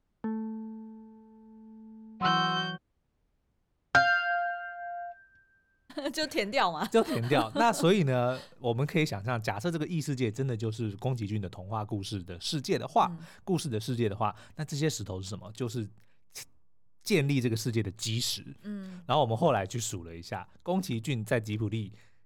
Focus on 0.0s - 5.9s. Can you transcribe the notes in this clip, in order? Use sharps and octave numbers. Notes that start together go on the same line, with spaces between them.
A3
E3 F#3 F#4 F#5 C6 E6 G6
F5 G6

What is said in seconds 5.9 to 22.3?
就填掉嘛，就填掉。那所以呢，我们可以想象。假设这个异世界真的就是宫崎骏的童话故事的世界的话，嗯、故事的世界的话，那这些石头是什么？就是建立这个世界的基石。嗯，然后我们后来去数了一下，宫崎骏在吉卜力